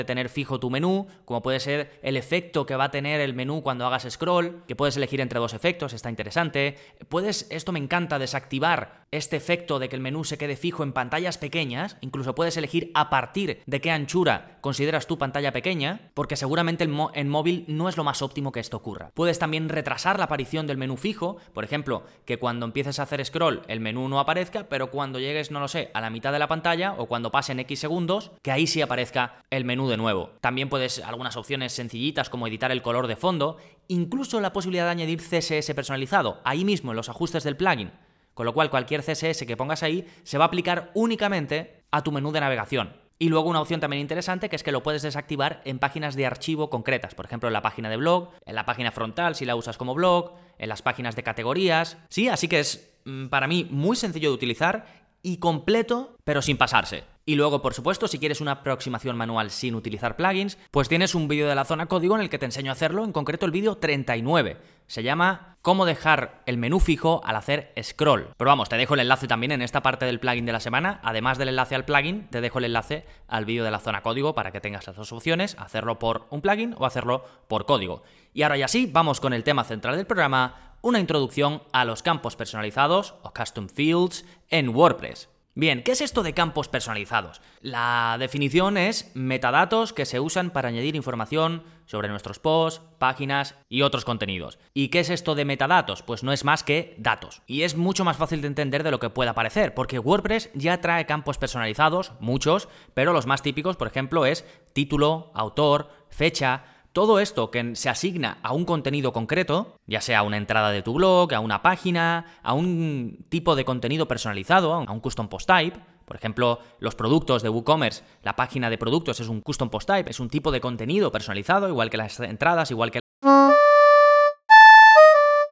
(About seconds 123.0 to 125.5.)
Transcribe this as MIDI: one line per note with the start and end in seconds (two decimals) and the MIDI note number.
123.25 123.47 61
123.48 124.26 74
124.50 124.95 81
124.96 125.12 75
125.13 125.42 74